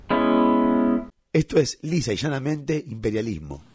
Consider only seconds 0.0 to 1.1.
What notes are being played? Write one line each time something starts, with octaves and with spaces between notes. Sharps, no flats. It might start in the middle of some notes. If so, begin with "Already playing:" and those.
G#3 B3 C#4 E4